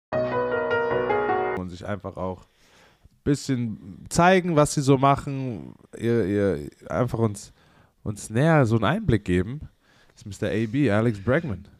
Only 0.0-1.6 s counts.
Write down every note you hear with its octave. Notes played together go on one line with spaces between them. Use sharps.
B1 B2 D#5
B4
A#4
A#4
B1 B2 B4
G#4
F#4